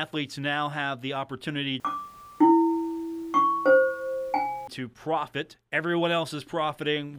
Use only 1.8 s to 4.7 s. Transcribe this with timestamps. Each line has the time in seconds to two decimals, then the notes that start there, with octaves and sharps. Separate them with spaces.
1.85 D6
2.40 E4
3.34 C#6
3.66 C5
4.34 G#5